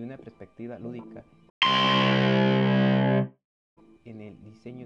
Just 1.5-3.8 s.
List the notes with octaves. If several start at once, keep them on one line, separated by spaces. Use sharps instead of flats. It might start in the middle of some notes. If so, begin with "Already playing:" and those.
C2 C6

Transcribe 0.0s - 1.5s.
una perspectiva lúdica